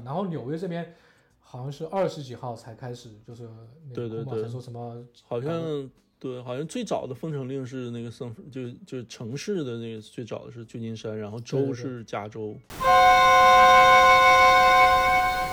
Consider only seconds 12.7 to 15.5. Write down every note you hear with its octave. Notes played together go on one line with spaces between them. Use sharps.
C5 F#5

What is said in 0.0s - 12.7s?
然后纽约这边好像是二十几号才开始，就是对对对，说什么好像对，好像最早的封城令是那个圣，就就城市的那个最早的是旧金山，然后州是加州。